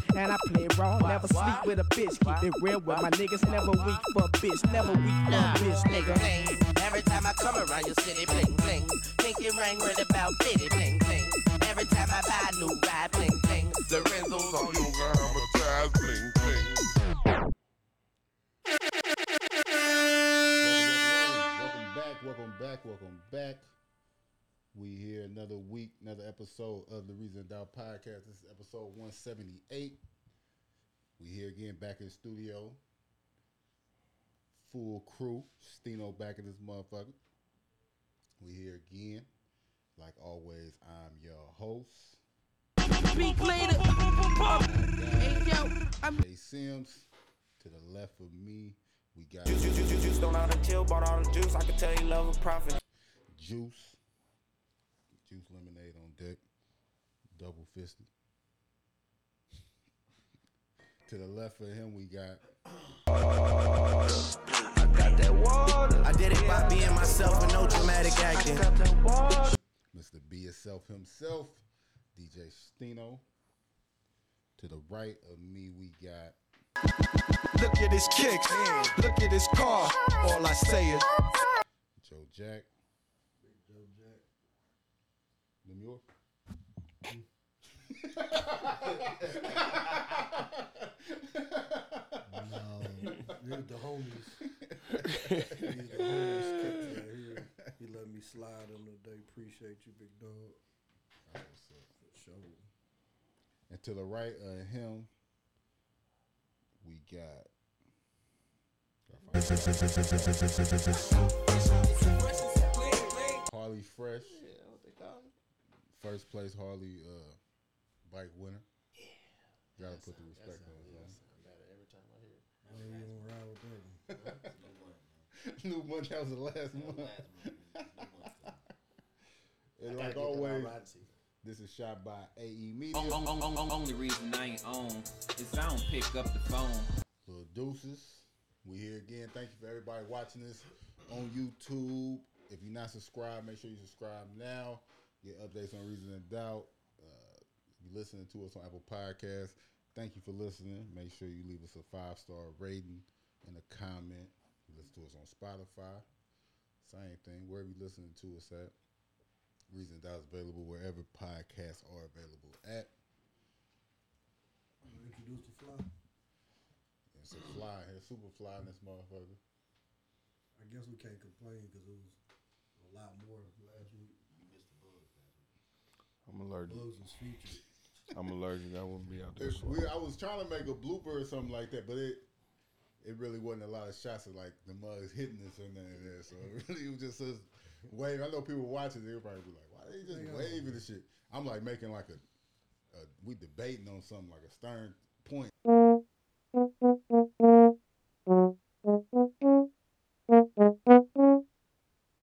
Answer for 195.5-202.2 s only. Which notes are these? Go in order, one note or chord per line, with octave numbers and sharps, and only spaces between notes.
A#3
B3
B3
A#3
A#3
F#3
G#3
B3
C#4
A#3
G#3
B3
C#4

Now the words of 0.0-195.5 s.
And I play raw, never sleep with a bitch. Keep it real with my niggas, never weak for a bitch. Never weak for a bitch, nigga. Every time I come around your city, bling bling. Pinky ring right about bitty, bling bling. Every time I buy a new ride, bling bling. Lorenzo's on you. bling, bling. Welcome back, welcome back, welcome back. We here another week, another episode of the Reason Doubt Podcast. This is episode 178. We here again back in the studio. Full crew. Stino back in this motherfucker. We here again. Like always, I'm your host. Speak later. Hey yo, I'm Jay Sims. To the left of me, we got Juice, juice, juice, juice, don't all the chill, bought all the juice. I can tell you love a profit. Juice. Juice lemonade on deck. Double fisted. to the left of him, we got I got that water. I did it by being myself with no dramatic acting. Mr. Be Yourself himself, DJ Stino. To the right of me, we got Look at his kicks. Look at his car. All I say is. Joe Jack. Big Joe Jack. Them yours? No, these the homies. These the homies kept right here. He let me slide on the day. Appreciate you, big dog. For sure. And to the right of him, we got. Harley Fresh. First place Harley uh, bike winner. Yeah. Gotta put the respect on it. Every time I know you don't ride with that one. New month. That was the last month. Last month, new month. And I gotta like get that always, ride season. This is shot by AE Media. On, on, on, on, only reason I ain't on is I don't pick up the phone. Little deuces. We here again. Thank you for everybody watching this on YouTube. If you're not subscribed, make sure you subscribe now. Get updates on Reason and Doubt. Uh, if you're listening to us on Apple Podcasts, thank you for listening. Make sure you leave us a five star rating and a comment. You listen to us on Spotify. Same thing. Wherever you're listening to us at. Reason and Doubt available wherever podcasts are available at. I'm Introduce the fly. It's a fly here, super fly in this motherfucker. I guess we can't complain because it was a lot more last week. You missed the bug last week. I'm allergic. Bugs was featured. I'm allergic. I wouldn't be out there. It's weird. I was trying to make a blooper or something like that, but it it really wasn't a lot of shots of like the mugs hitting us or nothing of that. So it really was just us wave. I know people watching, they'll probably be like, "Why they just Yeah. waving the shit?" I'm like making like a, a we debating on something like a stern point.